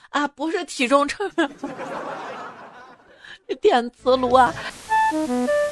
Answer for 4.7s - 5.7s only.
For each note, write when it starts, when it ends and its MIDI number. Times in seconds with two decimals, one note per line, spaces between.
4.90 5.10 81
5.12 5.27 63
5.27 5.45 59
5.48 5.66 74